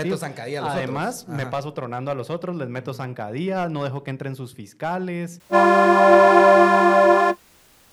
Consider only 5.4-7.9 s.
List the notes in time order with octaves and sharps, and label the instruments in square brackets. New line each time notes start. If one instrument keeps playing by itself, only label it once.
[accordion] G3 F4